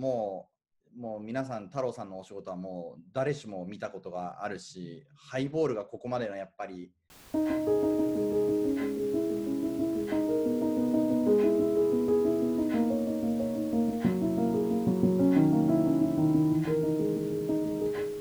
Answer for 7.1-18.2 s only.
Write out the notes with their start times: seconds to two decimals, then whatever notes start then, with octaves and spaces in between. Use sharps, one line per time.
7.34 D#4
7.50 D#4
7.67 G#4
7.83 D#4
7.99 D#4
8.15 G#3
8.32 G#4
8.48 D#4
8.65 C#4
8.81 G#3
8.97 G#3
9.14 E4
9.30 G#3
9.46 C#4
9.63 E4
9.79 E4
9.95 G#3
10.12 D#4
10.28 A#4
10.45 B3
10.61 D#4
10.77 B3
10.94 D#4
11.10 B3
11.27 G#3
11.43 E4
11.59 E4
11.76 G#4
11.92 B3
12.08 G#4
12.25 E4
12.41 B3
12.58 D#4
12.74 A#3
12.90 C#5
13.07 D#4
13.23 A#3
13.40 C#5
13.55 D#4
13.73 A#3
13.88 A#3
14.04 F#3
14.21 E4
14.37 A#3
14.54 G#4
14.71 A#3
14.87 F#3
15.03 F#3
15.19 C#4
15.36 D#3
15.52 A#3
15.69 E4
15.85 C#4
16.01 E4
16.17 D#3
16.34 D#3
16.51 E3
16.67 A#4
16.83 D#4
16.99 G#3
17.16 G#3
17.32 G#3
17.49 D#4
17.65 G#3
17.81 G#4
17.98 G#4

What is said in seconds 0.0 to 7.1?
もう、もう皆さん、太郎さんのお仕事はもう誰しも見たことがあるし、ハイボールがここまでのやっぱり